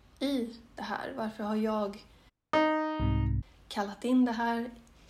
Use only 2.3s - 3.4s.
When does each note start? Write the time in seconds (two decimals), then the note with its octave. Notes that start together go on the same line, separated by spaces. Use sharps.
2.53 D#4
3.00 C2 G#2 C3